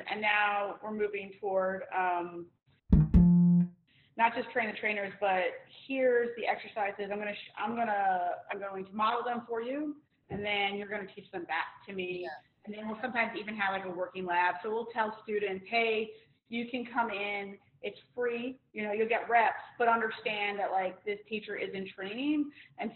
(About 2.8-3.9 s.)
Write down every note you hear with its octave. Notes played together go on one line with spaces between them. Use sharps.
D#3
F3